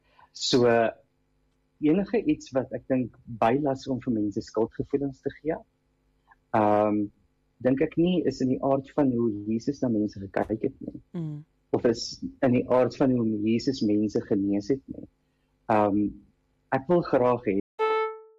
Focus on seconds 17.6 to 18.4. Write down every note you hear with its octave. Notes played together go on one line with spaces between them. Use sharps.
A4